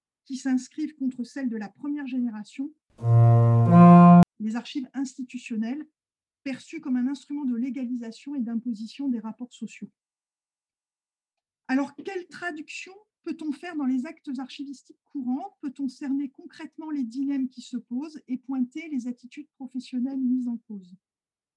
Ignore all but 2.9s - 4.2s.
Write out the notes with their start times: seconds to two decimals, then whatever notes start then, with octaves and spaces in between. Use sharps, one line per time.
3.02 A#2
3.70 F3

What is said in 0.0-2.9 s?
qui s'inscrivent contre celles de la première génération,